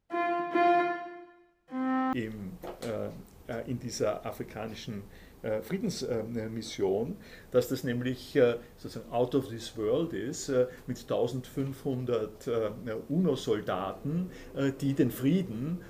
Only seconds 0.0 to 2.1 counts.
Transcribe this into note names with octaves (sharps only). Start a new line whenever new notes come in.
F4
F4
C4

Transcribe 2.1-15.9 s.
im, äh, in dieser afrikanischen äh, Friedensmission, dass das nämlich äh, sozusagen out of this world ist, äh, mit 1500 UNO-Soldaten, die den Frieden